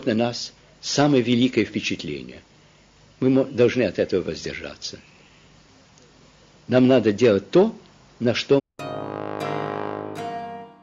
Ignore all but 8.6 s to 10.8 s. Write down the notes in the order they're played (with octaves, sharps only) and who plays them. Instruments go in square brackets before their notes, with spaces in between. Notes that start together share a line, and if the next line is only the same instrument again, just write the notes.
[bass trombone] G#1 [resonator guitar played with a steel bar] C#3 D#5
[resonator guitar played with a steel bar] D3 G#3 A#3
E2 G2 A#3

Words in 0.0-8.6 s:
на нас самое великое впечатление. Мы должны от этого воздержаться. Нам надо делать то, на что